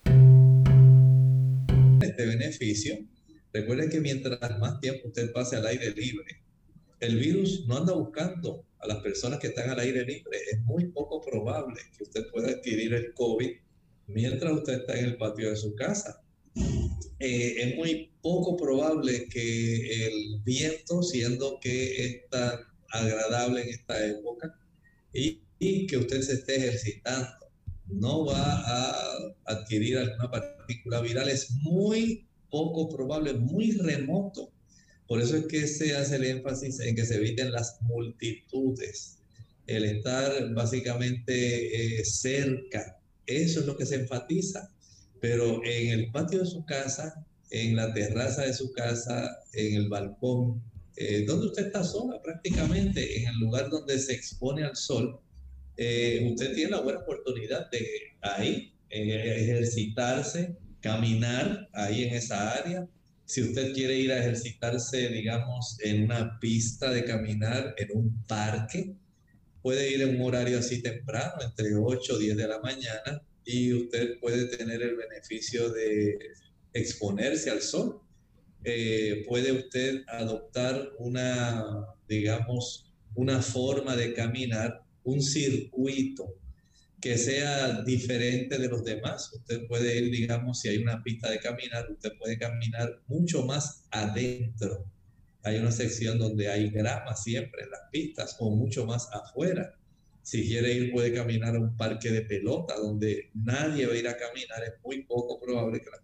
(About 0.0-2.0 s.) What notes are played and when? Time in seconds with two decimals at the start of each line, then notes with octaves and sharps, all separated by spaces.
0.06 C3
0.66 C3
1.69 C3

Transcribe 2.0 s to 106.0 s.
este beneficio. Recuerden que mientras más tiempo usted pase al aire libre, el virus no anda buscando a las personas que están al aire libre. Es muy poco probable que usted pueda adquirir el COVID mientras usted está en el patio de su casa. Eh, es muy poco probable que el viento, siendo que es tan agradable en esta época, y que usted se esté ejercitando no va a adquirir alguna partícula viral. Es muy poco probable, muy remoto. Por eso es que se hace el énfasis en que se eviten las multitudes, el estar básicamente eh, cerca. Eso es lo que se enfatiza. Pero en el patio de su casa, en la terraza de su casa, en el balcón, eh, donde usted está sola prácticamente, en el lugar donde se expone al sol, eh, usted tiene la buena oportunidad de ahí eh, ejercitarse, caminar ahí en esa área. Si usted quiere ir a ejercitarse, digamos, en una pista de caminar, en un parque, puede ir en un horario así temprano, entre 8 o 10 de la mañana, y usted puede tener el beneficio de exponerse al sol. Eh, puede usted adoptar una, digamos, una forma de caminar un circuito que sea diferente de los demás. Usted puede ir, digamos, si hay una pista de caminar, usted puede caminar mucho más adentro. Hay una sección donde hay grama siempre en las pistas o mucho más afuera. Si quiere ir, puede caminar a un parque de pelota donde nadie va a ir a caminar. Es muy poco probable que las